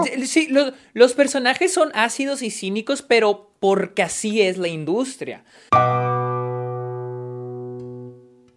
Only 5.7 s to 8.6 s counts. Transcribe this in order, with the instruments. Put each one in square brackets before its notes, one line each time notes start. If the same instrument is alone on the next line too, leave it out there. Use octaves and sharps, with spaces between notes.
[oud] B2 [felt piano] D#5 F#5 [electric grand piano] D6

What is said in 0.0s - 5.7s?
Sí, Sí, los, los personajes son ácidos y cínicos, pero porque así es la industria.